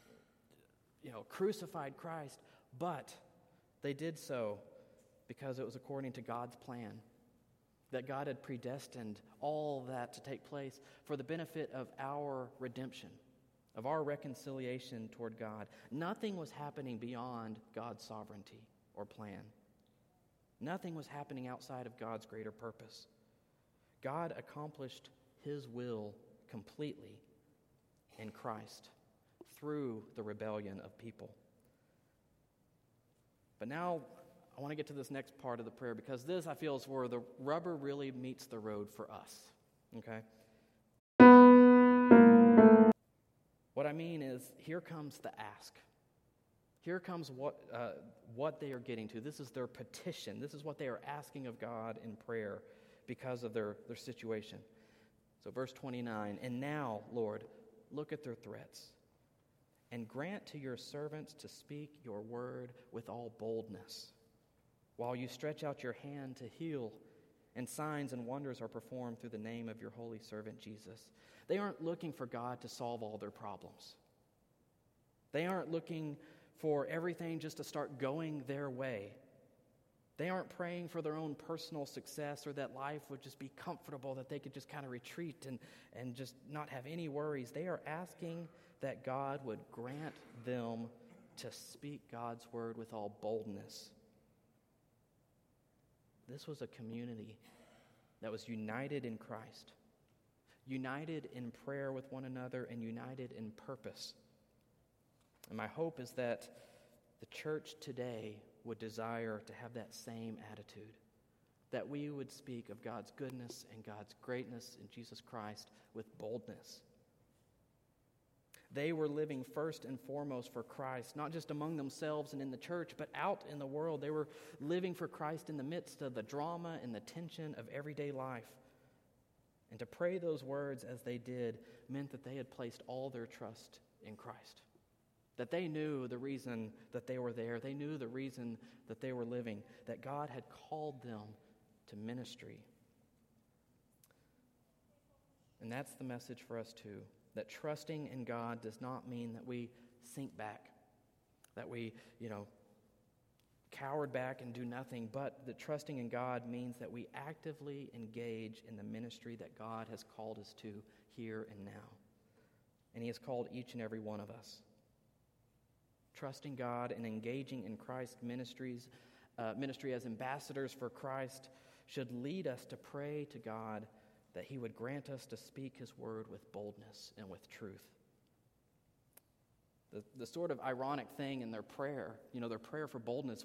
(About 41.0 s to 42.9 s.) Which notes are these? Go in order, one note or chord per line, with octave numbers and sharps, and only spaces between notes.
B3
A#3
A3